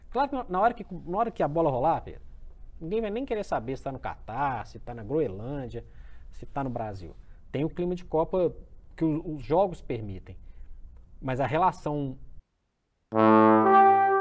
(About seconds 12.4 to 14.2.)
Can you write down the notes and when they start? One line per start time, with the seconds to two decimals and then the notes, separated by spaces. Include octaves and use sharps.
13.14 A2
13.64 G4